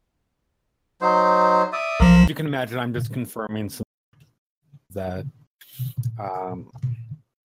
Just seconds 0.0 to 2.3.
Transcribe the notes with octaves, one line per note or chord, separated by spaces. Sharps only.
F#3 D#4 C5
D5 E5 D#6
B1 F3 A#4 F5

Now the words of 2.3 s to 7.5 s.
you can imagine, I'm just confirming some that um,